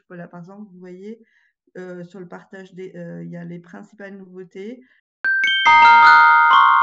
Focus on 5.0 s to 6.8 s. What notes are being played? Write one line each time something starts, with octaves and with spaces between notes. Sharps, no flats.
G6
C#7 G7
A#5 D#6 C7
A#5 F6
D#6 F6 F#6
C6 C#6